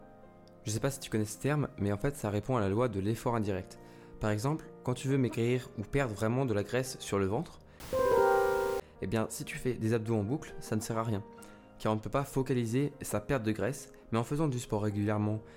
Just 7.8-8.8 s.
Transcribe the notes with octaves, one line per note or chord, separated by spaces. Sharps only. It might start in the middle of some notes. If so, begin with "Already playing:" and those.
C5
B4
G4
A#4
G4